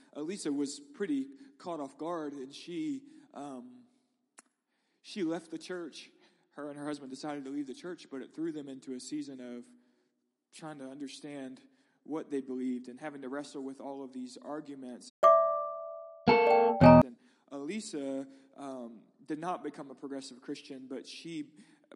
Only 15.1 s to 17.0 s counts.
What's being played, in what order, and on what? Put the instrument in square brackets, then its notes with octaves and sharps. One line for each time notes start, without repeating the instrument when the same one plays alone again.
[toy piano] D5 E5 D6
[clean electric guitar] A#3 A4
[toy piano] D5 G5
[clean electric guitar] E2 B2 D#5 [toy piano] C#5 G#5 A#5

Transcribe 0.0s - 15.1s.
Alisa was pretty caught off guard, and she um, she left the church. Her and her husband decided to leave the church, but it threw them into a season of trying to understand what they believed and having to wrestle with all of these arguments.